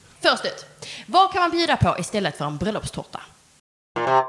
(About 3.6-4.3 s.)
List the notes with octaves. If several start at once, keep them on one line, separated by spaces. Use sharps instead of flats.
A#2
C3